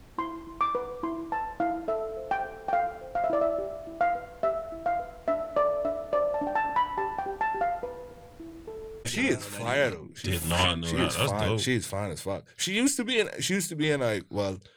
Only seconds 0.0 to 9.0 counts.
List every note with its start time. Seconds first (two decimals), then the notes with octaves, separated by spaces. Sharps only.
0.18 E4 C6
0.47 E4
0.61 D6
0.75 B4
1.03 E4 C6
1.32 B4 A5
1.60 E4 F5
1.88 A4 E5
2.17 C5
2.31 G5
2.45 A4
2.68 G5
2.73 A4 F5
3.01 C5
3.15 F5
3.24 E5
3.30 E4 D5
3.41 E5
3.58 G4
3.87 E4
4.01 F5
4.15 B4
4.43 G4 E5
4.72 E4
4.86 F5
5.00 B4
5.28 D4 E5
5.56 A4 D5
5.85 D4 E5
6.13 C5 D5
6.34 A5
6.41 D4
6.47 G5
6.55 A5
6.69 D4
6.76 B5
6.98 G4 A5
7.18 G5
7.26 G4
7.41 A5
7.54 G4
7.61 F5
7.83 B4
8.11 B4
8.40 E4
8.67 A4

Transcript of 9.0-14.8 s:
She is fire though. She's Did not know she that. is That's fine. dope. She is fine as fuck. She used to be in she used to be in like well